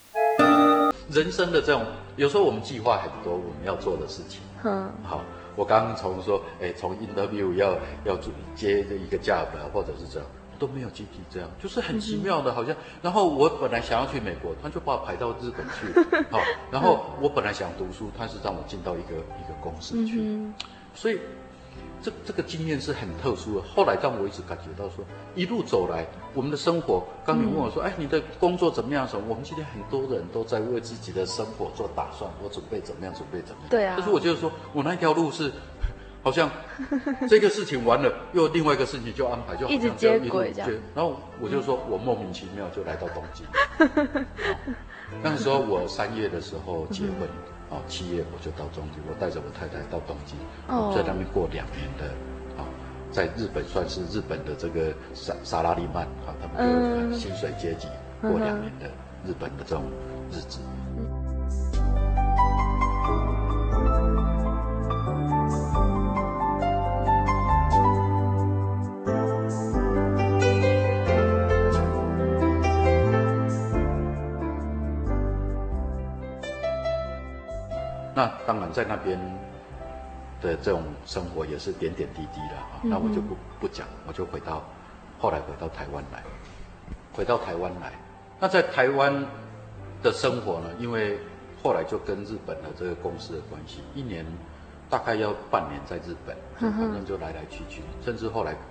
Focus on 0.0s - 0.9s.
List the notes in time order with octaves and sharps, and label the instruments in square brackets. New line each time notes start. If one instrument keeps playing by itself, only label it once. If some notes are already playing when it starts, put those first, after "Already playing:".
[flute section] A4 E5 F5 [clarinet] G#5
[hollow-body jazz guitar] D4 [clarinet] A#4 [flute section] D#5 G5 E6 [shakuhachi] D#6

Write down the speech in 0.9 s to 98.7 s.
人生的这种，有时候我们计划很多我们要做的事情。嗯， 好，我刚刚从说，哎，从 interview 要要 接这一个 job，或者是这样。都没有积极这样，就是很奇妙的，好像。然后我本来想要去美国，他就把我排到日本去，好。然后我本来想读书，他是让我进到一个一个公司去。所以这这个经验是很特殊的。后来让我一直感觉到说，一路走来，我们的生活。刚你问我说，哎，你的工作怎么样？什么？我们今天很多人都在为自己的生活做打算，我准备怎么样？准备怎么样？对啊。但是我就是说我那条路是。好像这个事情完了，又另外一个事情就安排，就好像一直接轨这样。然后我就说，我莫名其妙就来到东京。那个时候我三月的时候结婚，啊，七月我就到东京，我带着我太太到东京，在那边过两年的，啊，在日本算是日本的这个沙沙拉利曼，啊，他们就薪水阶级过两年的日本的这种日子。那当然，在那边的这种生活也是点点滴滴的哈。那我就不不讲，我就回到后来回到台湾来，回到台湾来。那在台湾的生活呢，因为后来就跟日本的这个公司的关系，一年大概要半年在日本，反正就来来去去，甚至后来